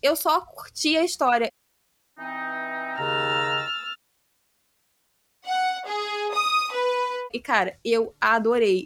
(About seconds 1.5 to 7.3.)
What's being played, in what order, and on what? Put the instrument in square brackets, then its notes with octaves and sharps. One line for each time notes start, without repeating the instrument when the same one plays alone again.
[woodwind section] E3 C4 D#4
[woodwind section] D#2 C#3 A#5 [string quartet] E6 F6 A6
[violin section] F#5
G#4
D#6
B4